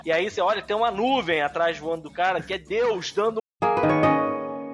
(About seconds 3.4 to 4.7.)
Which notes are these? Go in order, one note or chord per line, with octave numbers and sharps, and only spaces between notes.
A#3 G#4
B4
D#3
C#5
C#4 D#5